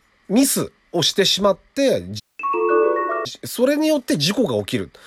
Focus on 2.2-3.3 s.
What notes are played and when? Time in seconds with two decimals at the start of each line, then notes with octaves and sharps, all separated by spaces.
2.39 C#6 E7
2.53 F4 A4 A#5 E7
2.69 D#4 A4 D5 C#6 F#6
2.83 F#4 G#4 B4
2.96 C#6 A#6
3.09 E5 D6 F6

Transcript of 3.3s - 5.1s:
それによって事故が起きる。